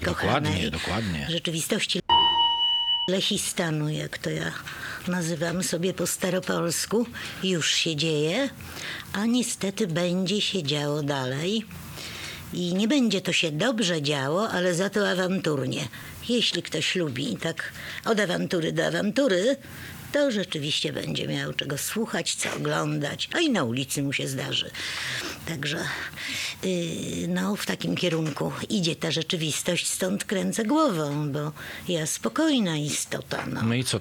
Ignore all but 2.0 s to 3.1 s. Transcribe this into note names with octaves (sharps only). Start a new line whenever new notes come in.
A#5 F#7